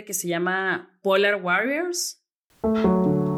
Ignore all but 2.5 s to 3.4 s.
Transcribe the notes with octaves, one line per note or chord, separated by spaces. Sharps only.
A3
F#3
D3